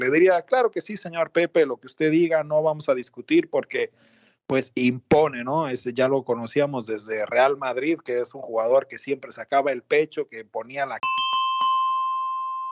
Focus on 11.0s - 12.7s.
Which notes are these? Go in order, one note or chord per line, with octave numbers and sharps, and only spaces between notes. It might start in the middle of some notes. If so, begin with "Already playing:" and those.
C6 E7
G7
C6
C6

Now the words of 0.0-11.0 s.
le diría, claro que sí, señor Pepe, lo que usted diga, no vamos a discutir porque pues impone, ¿no? Ese ya lo conocíamos desde Real Madrid, que es un jugador que siempre sacaba el pecho, que ponía la